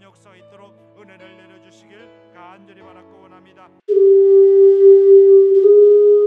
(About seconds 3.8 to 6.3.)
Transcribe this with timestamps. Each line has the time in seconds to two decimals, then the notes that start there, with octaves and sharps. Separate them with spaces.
3.88 G#4
3.92 G4
5.54 G4
5.64 G#4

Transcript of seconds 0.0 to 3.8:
역사가 있도록 은혜를 내려주시길 간절히 바라고 원합니다.